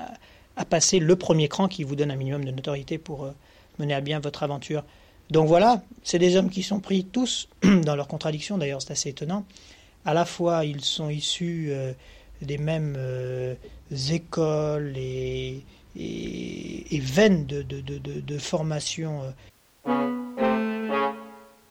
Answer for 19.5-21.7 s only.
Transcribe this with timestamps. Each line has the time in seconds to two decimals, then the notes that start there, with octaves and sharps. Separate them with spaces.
19.86 C#3 B3 C#4
20.37 C3 A3 C4
20.89 C#3 C#4